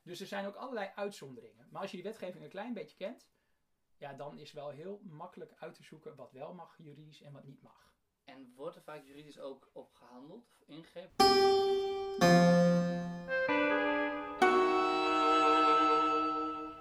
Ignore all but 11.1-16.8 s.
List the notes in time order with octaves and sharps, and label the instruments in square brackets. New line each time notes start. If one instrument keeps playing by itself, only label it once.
[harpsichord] G4
F3
[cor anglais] C5
[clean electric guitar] D4 [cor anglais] B4
[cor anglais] G#4
[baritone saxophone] D#3 [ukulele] F#4 [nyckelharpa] E5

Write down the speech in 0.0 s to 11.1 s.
Dus er zijn ook allerlei uitzonderingen. Maar als je die wetgeving een klein beetje kent, ja, dan is wel heel makkelijk uit te zoeken wat wel mag juridisch en wat niet mag. En wordt er vaak juridisch ook op gehandeld of ingegrepen?